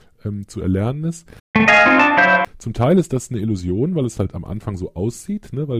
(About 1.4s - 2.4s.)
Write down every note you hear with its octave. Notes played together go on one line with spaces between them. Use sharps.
A3
D#5 F5 G#5
C4 D#4 F4
D4 A5
F#3 E4 C5 F5 G6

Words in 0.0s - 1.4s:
ähm, zu erlernen ist.